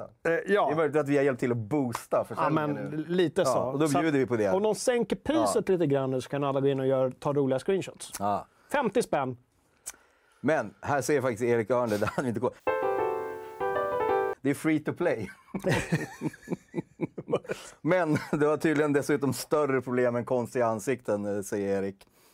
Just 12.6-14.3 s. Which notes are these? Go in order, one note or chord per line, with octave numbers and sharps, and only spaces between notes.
A4 C5
G4 B4
F#4 A4
G4 B4
B4 D5
B4
A4
G4 B4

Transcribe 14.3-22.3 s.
Det är free to play. Men det var tydligen dessutom större problem än konstiga ansikten, eh, säger Erik.